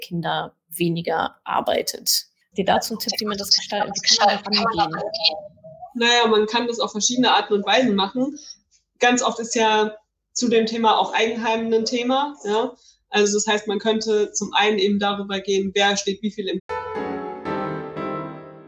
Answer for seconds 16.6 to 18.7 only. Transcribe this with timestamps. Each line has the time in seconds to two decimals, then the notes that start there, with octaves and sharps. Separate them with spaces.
16.69 A4 B4
16.95 F#3 A3 C#4 G#4
17.45 D#3 G3 C4 E4 G4 A4
17.96 D#3 G3 C4 E4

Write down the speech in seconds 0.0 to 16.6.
Kinder weniger arbeitet. Dir dazu ein Tipp, wie man das gestalten, wie kann man da rangehen? Naja, man kann das auf verschiedene Arten und Weisen machen ganz oft ist ja zu dem Thema auch Eigenheim ein Thema. Ja? Also das heißt, man könnte zum einen eben darüber gehen, wer steht wie viel im